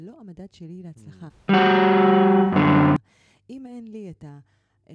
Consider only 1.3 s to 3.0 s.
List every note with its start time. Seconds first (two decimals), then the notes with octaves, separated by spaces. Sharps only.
1.49 G3 F#4
2.52 F#2 D3